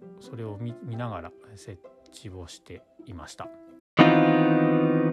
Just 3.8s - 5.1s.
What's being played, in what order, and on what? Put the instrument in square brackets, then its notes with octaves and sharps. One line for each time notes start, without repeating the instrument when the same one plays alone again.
[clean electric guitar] D#3 E3 B3 C4 D#4 F4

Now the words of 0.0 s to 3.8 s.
それを見ながら設置をしていました、